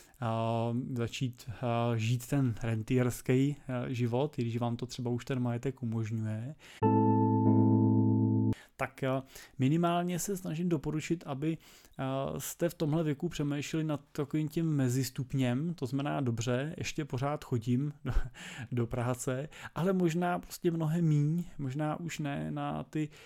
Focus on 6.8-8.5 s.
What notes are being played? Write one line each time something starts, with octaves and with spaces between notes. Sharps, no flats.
A2 G#3 C4 E4 A4 A5
A2 G#3 C4 E4